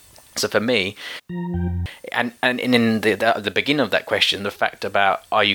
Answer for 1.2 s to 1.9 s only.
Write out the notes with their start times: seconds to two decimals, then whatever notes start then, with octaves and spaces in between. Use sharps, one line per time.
1.29 F3 A#5
1.54 F2 G5